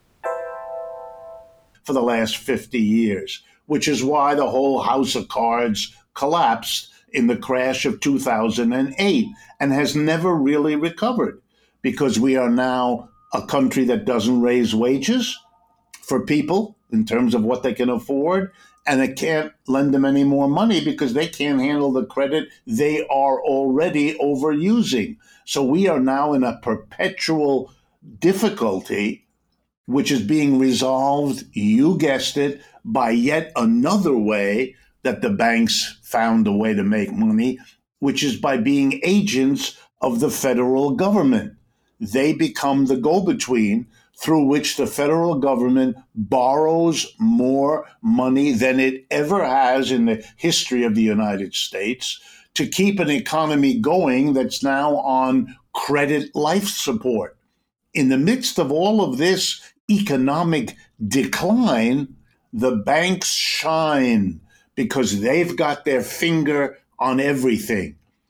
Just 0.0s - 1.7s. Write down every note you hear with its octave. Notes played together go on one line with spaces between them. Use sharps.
B4 C5 E5 G5 A5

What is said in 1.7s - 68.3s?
for the last 50 years, which is why the whole house of cards collapsed in the crash of 2008 and has never really recovered because we are now a country that doesn't raise wages for people in terms of what they can afford and it can't lend them any more money because they can't handle the credit they are already overusing. So we are now in a perpetual difficulty, which is being resolved, you guessed it, by yet another way that the banks found a way to make money, which is by being agents of the federal government. They become the go between through which the federal government borrows more money than it ever has in the history of the United States to keep an economy going that's now on credit life support. In the midst of all of this economic decline, the banks shine because they've got their finger on everything.